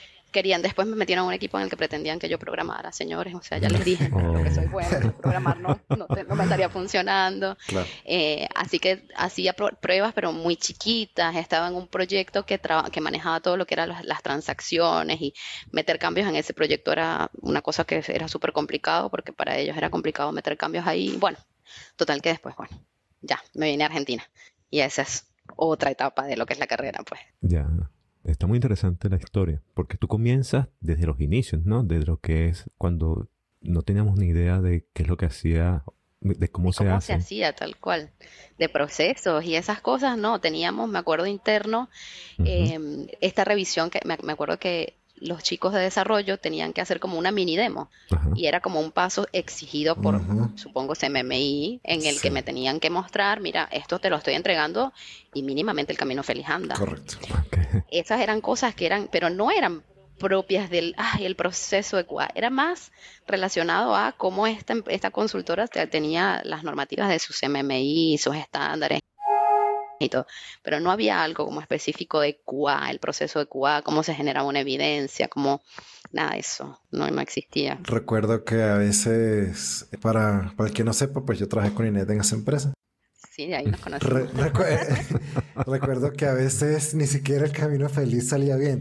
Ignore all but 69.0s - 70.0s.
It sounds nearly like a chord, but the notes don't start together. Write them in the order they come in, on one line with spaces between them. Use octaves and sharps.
G#5 F5 A5 G#4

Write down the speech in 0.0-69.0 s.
querían, después me metieron a un equipo en el que pretendían que yo programara, señores, o sea, ya les dije que soy bueno, programar no, no, me estaría funcionando. Eh, así que hacía pruebas, pero muy chiquitas, estaba en un proyecto que, que manejaba todo lo que eran las, transacciones y meter cambios en ese proyecto era una cosa que era súper complicado porque para ellos era complicado meter cambios ahí. Bueno, total que después, bueno, ya, me vine a Argentina y esa es otra etapa de lo que es la carrera, pues. Ya. Está muy interesante la historia, porque tú comienzas desde los inicios, ¿no? Desde lo que es cuando no teníamos ni idea de qué es lo que hacía, de cómo, se cómo hace. se hacía tal cual, de procesos y esas cosas, no, teníamos, me acuerdo interno, eh, esta revisión que me, me acuerdo que los chicos de desarrollo tenían que hacer como una mini demo Ajá. y era como un paso exigido por, Ujú. supongo, CMMI, en el Sí. que me tenían que mostrar, mira, esto te lo estoy entregando y mínimamente el camino feliz anda. Correcto. Esas eran cosas que eran, pero no eran propias del ay, el proceso de QA, era más relacionado a cómo esta, esta consultora te- tenía las normativas de sus MMI, sus estándares